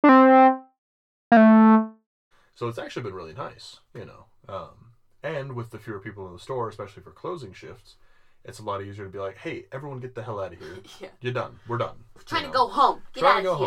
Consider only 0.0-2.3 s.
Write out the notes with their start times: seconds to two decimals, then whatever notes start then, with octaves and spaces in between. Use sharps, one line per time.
0.04 D4
0.09 C4
1.32 A#3
1.37 A3